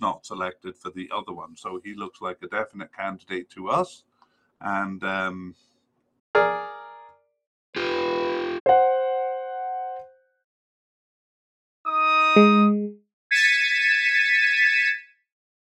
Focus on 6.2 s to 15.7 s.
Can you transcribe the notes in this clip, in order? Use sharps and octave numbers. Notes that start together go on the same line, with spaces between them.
G#4 A#4 D5 F6
F4 G4 B4
C5 F#5
D#4 D#6
G#3
G#6 A6 B6 C#7 D#7 E7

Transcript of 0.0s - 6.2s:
not selected for the other one. So he looks like a definite candidate to us. And um,